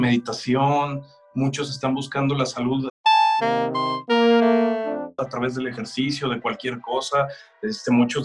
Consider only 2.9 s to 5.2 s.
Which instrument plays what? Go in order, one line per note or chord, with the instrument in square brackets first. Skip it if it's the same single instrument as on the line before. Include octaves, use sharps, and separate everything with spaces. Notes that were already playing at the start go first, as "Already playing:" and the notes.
[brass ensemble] G#5 [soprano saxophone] A5
[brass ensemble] C3 D#3 [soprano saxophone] A#3
[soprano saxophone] C6
[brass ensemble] A#3 [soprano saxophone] A#4
[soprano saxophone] A3
[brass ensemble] F2 D4